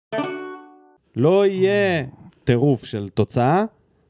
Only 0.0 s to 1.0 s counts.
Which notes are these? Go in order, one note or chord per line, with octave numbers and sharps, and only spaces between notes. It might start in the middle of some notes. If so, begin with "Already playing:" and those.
A3
D4
F#4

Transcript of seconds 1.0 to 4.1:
לא יהיה טירוף של תוצאה.